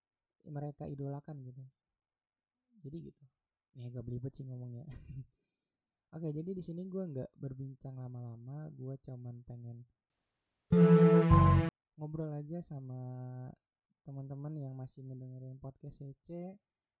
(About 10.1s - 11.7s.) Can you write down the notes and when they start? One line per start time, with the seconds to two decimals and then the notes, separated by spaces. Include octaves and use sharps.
10.72 E3 F3 A4
11.30 F#1 C6